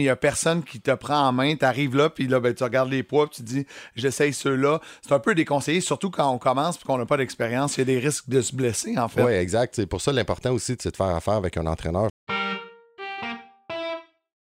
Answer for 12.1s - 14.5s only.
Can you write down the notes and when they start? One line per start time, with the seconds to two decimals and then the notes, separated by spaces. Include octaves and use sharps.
12.29 G3 A#4
12.99 G4
13.23 A#3
13.70 E4